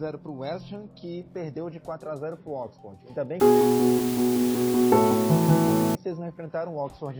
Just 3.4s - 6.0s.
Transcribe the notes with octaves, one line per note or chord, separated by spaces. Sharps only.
B2 G#4
B2
B2
B2
B2
B2
B2
B2
A2 A4
A2
E3
E3
A2